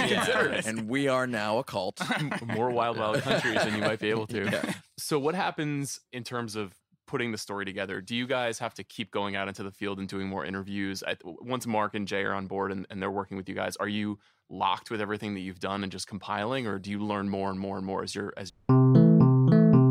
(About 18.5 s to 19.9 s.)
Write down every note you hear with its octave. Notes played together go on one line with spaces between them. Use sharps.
C3
E3 A3
C3
E3 A3
C3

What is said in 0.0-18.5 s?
Ranch, yeah. and we are now a cult. more wild wild countries than you might be able to. Yeah. So what happens in terms of putting the story together? Do you guys have to keep going out into the field and doing more interviews? At, once Mark and Jay are on board and, and they're working with you guys, are you locked with everything that you've done and just compiling, or do you learn more and more and more as you're as